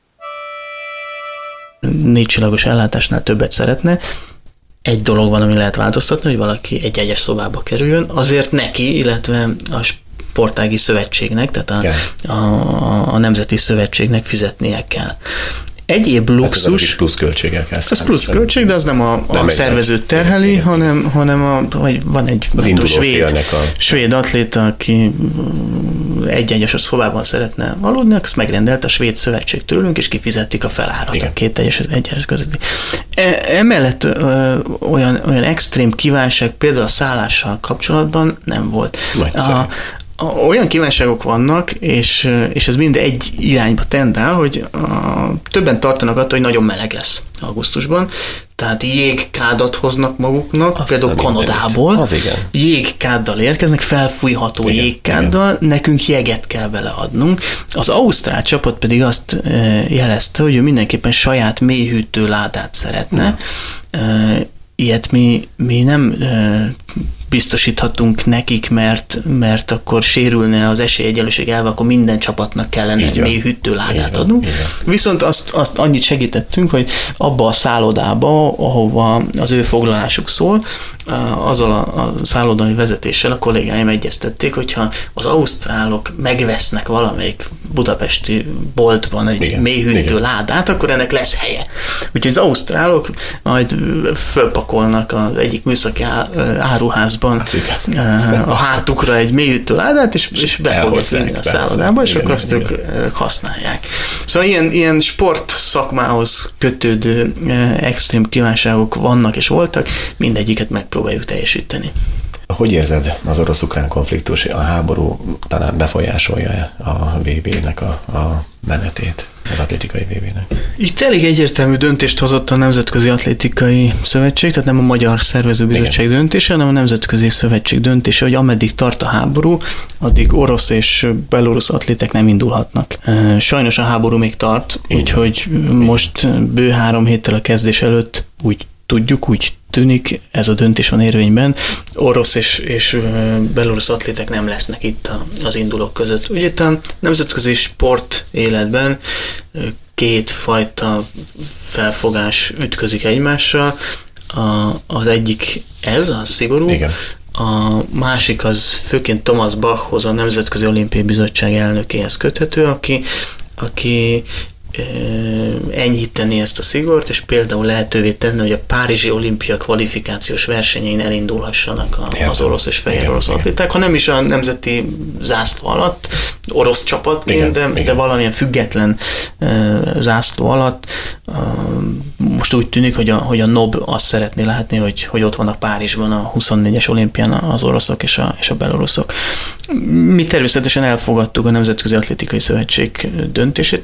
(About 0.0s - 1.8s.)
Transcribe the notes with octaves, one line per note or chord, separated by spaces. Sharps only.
D5 E5